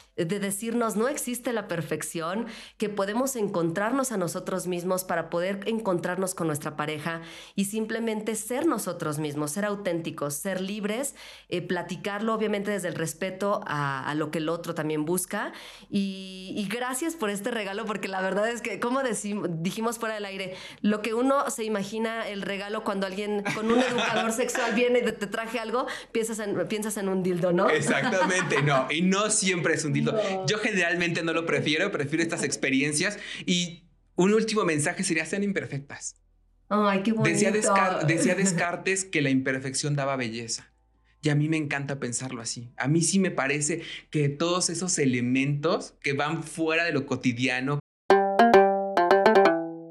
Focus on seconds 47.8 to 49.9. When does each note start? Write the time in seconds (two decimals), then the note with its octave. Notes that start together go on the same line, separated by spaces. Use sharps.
48.10 G3
48.39 A#3
48.54 G3
48.97 F3
49.11 G3
49.26 A3
49.35 G3
49.45 E3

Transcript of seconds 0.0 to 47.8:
de decirnos no existe la perfección, que podemos encontrarnos a nosotros mismos para poder encontrarnos con nuestra pareja y simplemente ser nosotros mismos, ser auténticos, ser libres, eh, platicarlo obviamente desde el respeto a, lo que el otro también busca. Y, gracias por este regalo, porque la verdad es que, como dijimos fuera del aire, lo que uno se imagina el regalo cuando alguien con un educador sexual viene y te traje algo, piensas en, piensas en un dildo, ¿no? Exactamente, no. Y no siempre es un dildo yo generalmente no lo prefiero, prefiero estas experiencias y un último mensaje sería sean imperfectas. Ay, qué bonito. Decía, decía Descartes que la imperfección daba belleza. Y a mí me encanta pensarlo así. A mí sí me parece que todos esos elementos que van fuera de lo cotidiano,